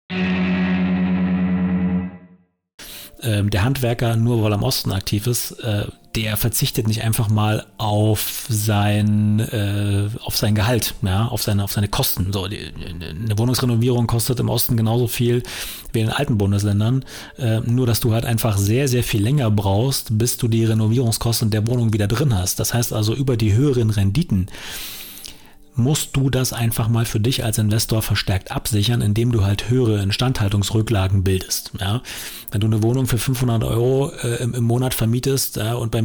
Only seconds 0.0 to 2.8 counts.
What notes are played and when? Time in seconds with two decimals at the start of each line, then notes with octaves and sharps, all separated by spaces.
0.11 F2 F#3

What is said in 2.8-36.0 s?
ähm, der Handwerker nur weil er im Osten aktiv ist, äh, der verzichtet nicht einfach mal auf sein äh, auf sein Gehalt, ja, auf seine auf seine Kosten. So die, eine Wohnungsrenovierung kostet im Osten genauso viel wie in den alten Bundesländern, äh, nur dass du halt einfach sehr sehr viel länger brauchst, bis du die Renovierungskosten der Wohnung wieder drin hast. Das heißt also über die höheren Renditen musst du das einfach mal für dich als Investor verstärkt absichern, indem du halt höhere Instandhaltungsrücklagen bildest. Ja? Wenn du eine Wohnung für 500 Euro äh, im, im, Monat vermietest äh, und beim